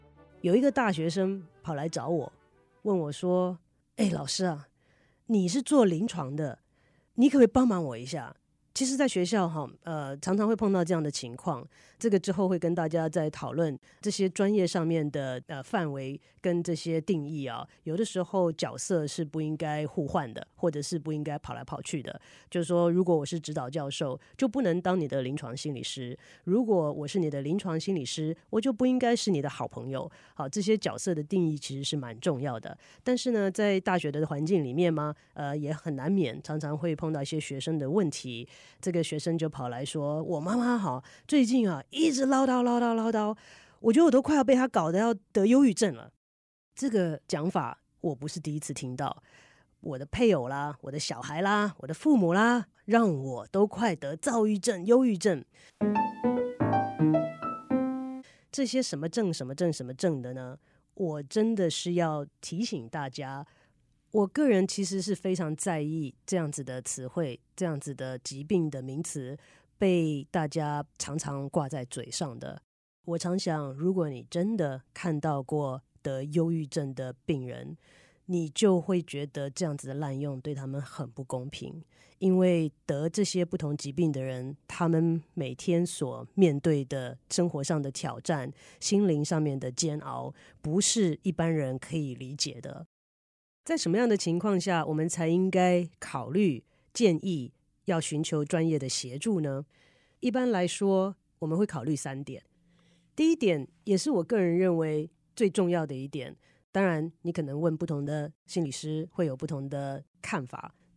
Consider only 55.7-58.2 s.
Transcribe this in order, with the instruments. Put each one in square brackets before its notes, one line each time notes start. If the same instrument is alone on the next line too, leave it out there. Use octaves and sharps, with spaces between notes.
[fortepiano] G#3
A5
B3
B4
A1
G5
D#3
E5
E6
C4